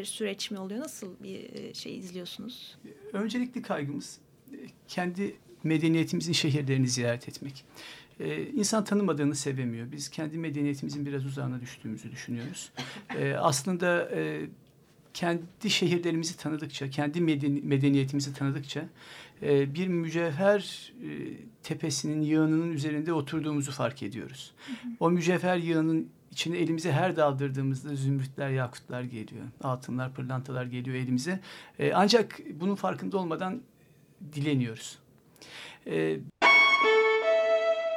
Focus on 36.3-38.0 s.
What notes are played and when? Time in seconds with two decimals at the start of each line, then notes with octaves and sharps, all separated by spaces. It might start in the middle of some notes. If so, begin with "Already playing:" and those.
36.42 C#6
36.83 A4
37.24 E5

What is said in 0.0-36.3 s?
süreç mi oluyor? Nasıl bir e, şey izliyorsunuz? Öncelikli kaygımız e, kendi medeniyetimizin şehirlerini ziyaret etmek. Ee, insan tanımadığını sevemiyor. Biz kendi medeniyetimizin biraz uzağına düştüğümüzü düşünüyoruz. Ee, aslında e, kendi şehirlerimizi tanıdıkça, kendi medeni, medeniyetimizi tanıdıkça e, bir mücevher e, tepesinin yığınının üzerinde oturduğumuzu fark ediyoruz. O mücevher yığının içine elimize her daldırdığımızda zümrütler, yakutlar geliyor. Altınlar, pırlantalar geliyor elimize. E, ancak bunun farkında olmadan dileniyoruz. E,